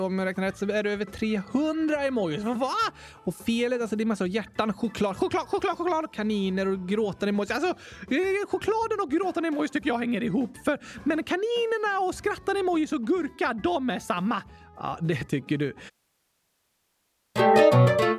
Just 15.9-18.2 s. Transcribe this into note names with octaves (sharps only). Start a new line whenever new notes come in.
G#3 A3 G4
D#4 A4 D#5
B2 F#3 C#4
F#2 D5
A3 F4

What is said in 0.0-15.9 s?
Om jag räknar rätt så är det över 300 emojis. Va? Och felet, alltså det är massor av hjärtan, choklad, choklad, choklad, choklad, kaniner och gråtande emojis. Alltså, Eh, chokladen och gråtande emojis tycker jag hänger ihop. För, men kaninerna och skrattande emojis och gurka, de är samma. Ja, det tycker du.